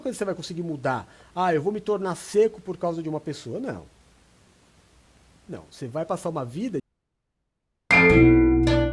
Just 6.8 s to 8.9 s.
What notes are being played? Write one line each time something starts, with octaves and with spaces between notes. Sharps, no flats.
F2 C7 D7
B1 B2 E4
D4